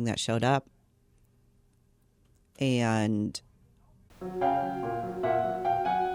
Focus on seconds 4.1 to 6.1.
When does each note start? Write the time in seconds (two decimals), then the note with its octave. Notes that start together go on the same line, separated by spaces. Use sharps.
4.21 F#3
4.41 C#3 F5 G5
4.62 F#3
4.83 A#2
5.03 F#3
5.23 A#2 E5 F#5
5.44 F#3
5.65 B2 F5 G5
5.85 F#3 F#5 G#5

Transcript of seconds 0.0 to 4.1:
that showed up. And